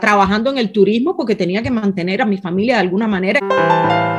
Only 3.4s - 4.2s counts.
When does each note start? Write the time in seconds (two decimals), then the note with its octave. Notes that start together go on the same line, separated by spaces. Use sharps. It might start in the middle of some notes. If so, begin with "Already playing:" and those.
Already playing: G3
3.50 C5
3.57 E3
3.70 A5
3.84 A2
3.90 F5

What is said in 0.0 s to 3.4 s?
trabajando en el turismo porque tenía que mantener a mi familia de alguna manera.